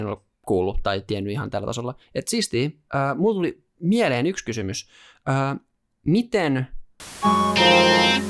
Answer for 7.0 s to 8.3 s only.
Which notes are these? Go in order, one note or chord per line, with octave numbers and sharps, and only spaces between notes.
F#2 G#3 G#5 C#6
A2 D#3 F3 C4 A#5